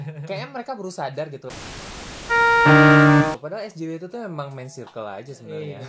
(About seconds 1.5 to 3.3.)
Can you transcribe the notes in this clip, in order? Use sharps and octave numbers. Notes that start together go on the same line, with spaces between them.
A#4
D3 D#3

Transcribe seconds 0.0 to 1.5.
kayaknya mereka baru sadar gitu.